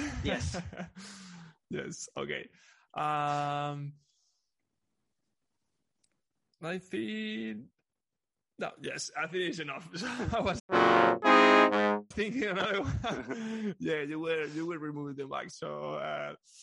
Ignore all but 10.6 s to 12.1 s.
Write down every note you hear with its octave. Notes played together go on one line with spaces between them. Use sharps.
F2 A#2 C#3 F3 F#3
G#3 C4 D#4 E4 G#4
G#2